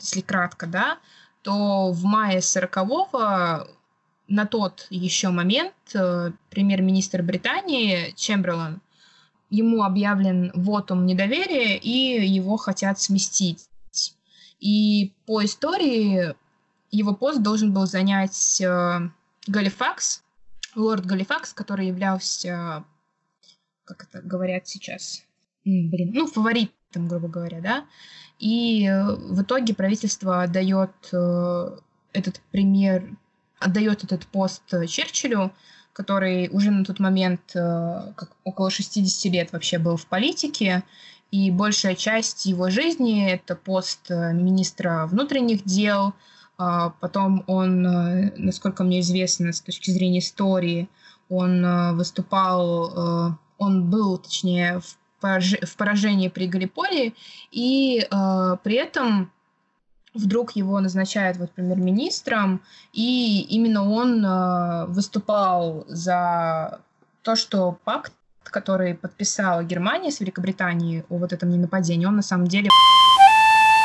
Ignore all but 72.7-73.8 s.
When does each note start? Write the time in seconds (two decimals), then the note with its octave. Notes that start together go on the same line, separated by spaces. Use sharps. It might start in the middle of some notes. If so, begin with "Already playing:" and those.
Already playing: C6
73.18 G5
73.27 A5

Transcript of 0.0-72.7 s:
если кратко, да, то в мае 40-го на тот еще момент э, премьер-министр Британии Чемберлен ему объявлен вотум недоверия, и его хотят сместить. И по истории его пост должен был занять э, Галифакс, лорд Галифакс, который являлся, как это говорят сейчас, блин, ну, фаворитом, грубо говоря, да. И э, в итоге правительство отдает э, этот пример, отдает этот пост Черчиллю, который уже на тот момент э, как около 60 лет вообще был в политике, и большая часть его жизни— это пост э, министра внутренних дел, а потом он, э, насколько мне известно с точки зрения истории, он выступал, он был, точнее, в поражении при Галиполи, и при этом вдруг его назначают вот премьер-министром, и именно он э, выступал за то, что пакт, который подписала Германия с Великобританией о вот этом ненападении, он на самом деле